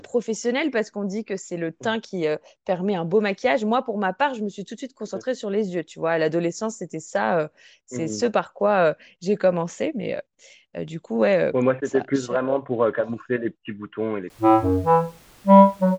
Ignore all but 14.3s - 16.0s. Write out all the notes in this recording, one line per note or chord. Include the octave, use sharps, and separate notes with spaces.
A2
F#2
E3
G3
F#3